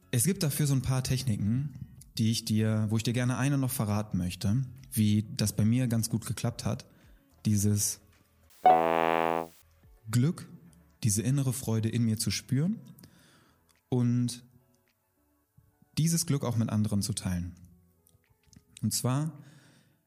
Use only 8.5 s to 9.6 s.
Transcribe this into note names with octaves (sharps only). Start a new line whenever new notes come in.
E2 E5 F#5